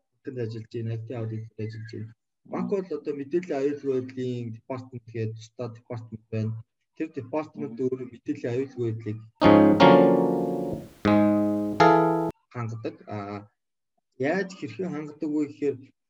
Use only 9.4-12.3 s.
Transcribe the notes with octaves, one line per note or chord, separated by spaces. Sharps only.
G#2 F3 C#4 D#4
D3 F3 F#3 A#3 C#4 A#4
G#2 G#3
E3 G#4 A4 F5